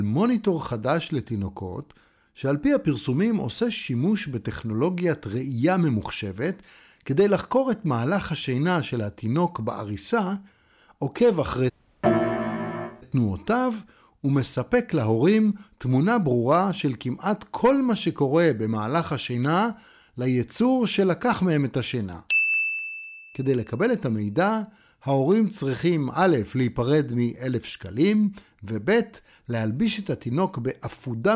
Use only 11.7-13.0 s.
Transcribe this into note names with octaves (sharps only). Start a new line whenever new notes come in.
A1 A#2 E4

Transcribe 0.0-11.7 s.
מוניטור חדש לתינוקות, שעל פי הפרסומים עושה שימוש בטכנולוגיית ראייה ממוחשבת כדי לחקור את מהלך השינה של התינוק בעריסה, עוקב אחרי